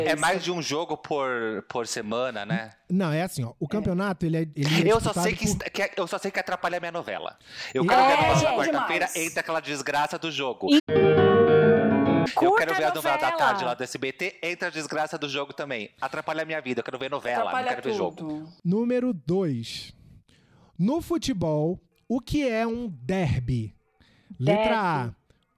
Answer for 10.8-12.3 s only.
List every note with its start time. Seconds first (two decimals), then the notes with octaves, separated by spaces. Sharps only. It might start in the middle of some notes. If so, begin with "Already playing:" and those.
10.88 D#3
10.96 G4
11.03 D#3
11.17 G3 F#4
11.33 A#3
11.47 D#3
11.62 A3
11.77 C#3
11.91 C#3
12.05 E3 C#4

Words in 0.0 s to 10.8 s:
É, é mais de um jogo por, por semana, né? Não, é assim, ó. O campeonato, ele é. Ele é Eu só, sei que, por- que é- eu só sei que atrapalha a minha novela. Eu É, quero ver a novela é na quarta-feira, entra aquela desgraça do jogo.